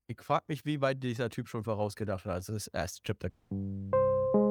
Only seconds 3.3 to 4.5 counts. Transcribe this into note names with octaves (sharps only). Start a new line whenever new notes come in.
G2
C2 C5
G#3